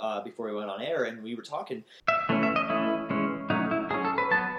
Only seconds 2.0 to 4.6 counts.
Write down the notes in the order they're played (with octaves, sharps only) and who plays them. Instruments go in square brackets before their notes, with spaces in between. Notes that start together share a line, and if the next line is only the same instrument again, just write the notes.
[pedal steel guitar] E5
E3 A3 C#4
E5
D#5
E3 A3 C#4 E4
E3 G#3 C#4
F#3 A3 C#4 D#4
E4
F#3 G#4
C#4
A4
B4
F#3 B3 A5